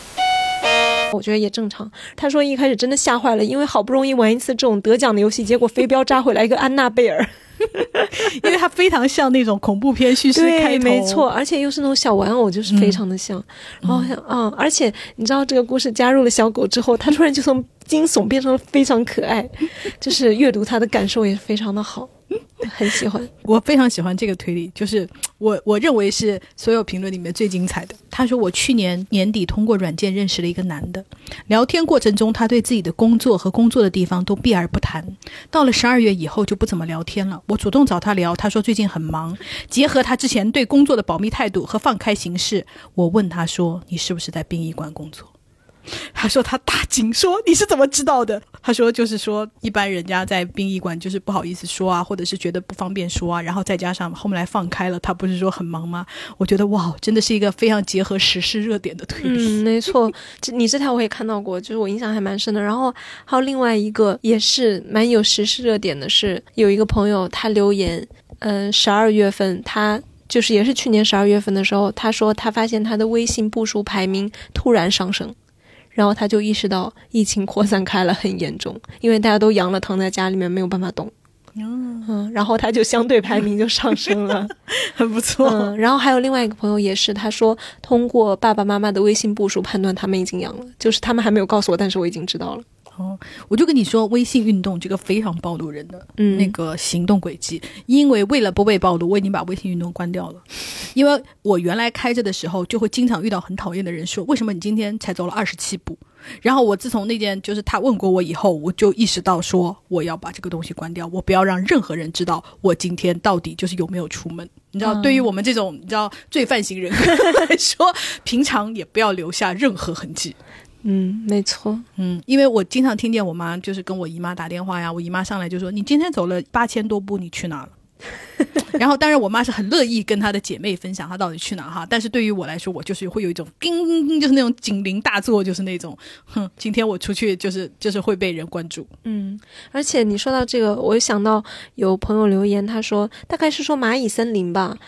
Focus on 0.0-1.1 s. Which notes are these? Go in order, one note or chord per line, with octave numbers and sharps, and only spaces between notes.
F#5
A#3 D#5